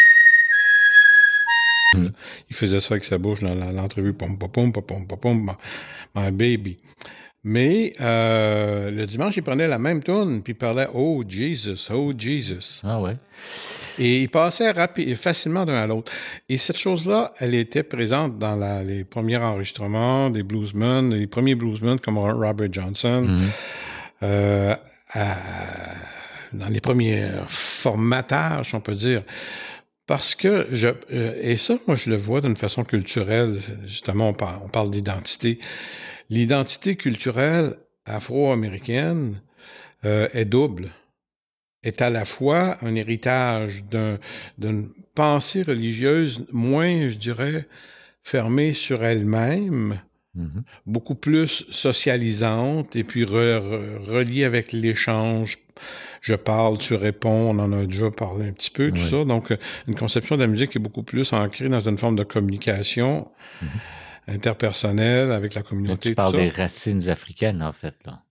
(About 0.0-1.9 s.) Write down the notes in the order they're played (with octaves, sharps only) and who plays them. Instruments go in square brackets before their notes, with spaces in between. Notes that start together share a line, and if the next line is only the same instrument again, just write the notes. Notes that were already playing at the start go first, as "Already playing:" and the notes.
Already playing: [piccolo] A#6
G#6
A#5